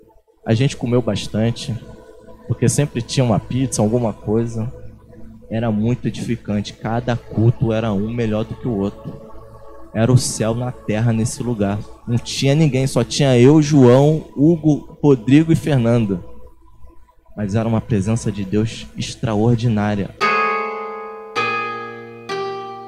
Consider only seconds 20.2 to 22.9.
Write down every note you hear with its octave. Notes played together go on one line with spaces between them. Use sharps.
G#3 A3 F#4 G#4 C5 C#5
A#2 G#4 D5 G5 G#5
G4 G5